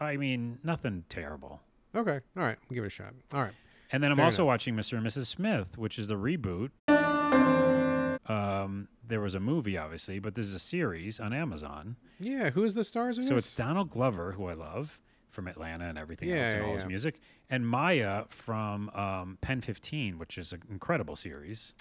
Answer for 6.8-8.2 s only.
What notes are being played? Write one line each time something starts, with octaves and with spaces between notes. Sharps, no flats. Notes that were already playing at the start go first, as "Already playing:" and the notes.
D4
C4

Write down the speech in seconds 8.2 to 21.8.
Um, there was a movie, obviously, but this is a series on Amazon. Yeah, who's the stars So this? it's Donald Glover, who I love from Atlanta and everything Yeah, else and yeah, all his yeah. music, and Maya from um, Pen 15, which is an incredible series.